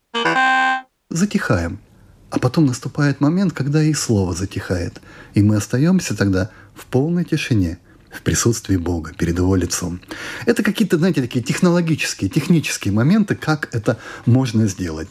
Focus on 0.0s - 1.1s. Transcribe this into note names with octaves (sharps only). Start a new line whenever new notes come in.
A#3
E3
C4